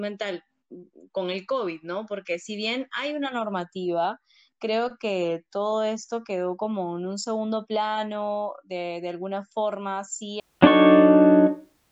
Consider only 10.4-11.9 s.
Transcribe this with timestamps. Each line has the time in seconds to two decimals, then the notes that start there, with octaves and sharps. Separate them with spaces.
10.62 F#3 D4 D#4 A4 C#6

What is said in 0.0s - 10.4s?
mental? Con el COVID, ¿no? Porque si bien hay una normativa creo que todo esto quedó como en un segundo plano, de, de alguna forma sí